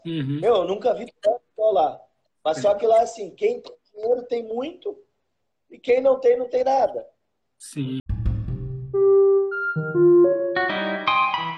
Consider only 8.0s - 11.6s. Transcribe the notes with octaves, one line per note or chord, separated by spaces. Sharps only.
A2
C4
C3
G4
F6
D#3
F4
C#5
F#4
G3 D#4 E4
G5 G#5 C6 D#6
E3 B5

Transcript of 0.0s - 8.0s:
Uhum. Meu, eu nunca vi tanto lá. Mas só que lá, assim, quem tem dinheiro tem muito e quem não tem, não tem nada. Sim.